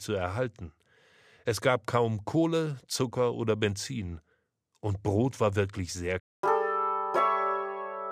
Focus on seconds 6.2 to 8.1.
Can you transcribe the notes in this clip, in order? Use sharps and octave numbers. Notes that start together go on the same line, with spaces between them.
G3 G#4 A4
G3 C#5 E5 C#6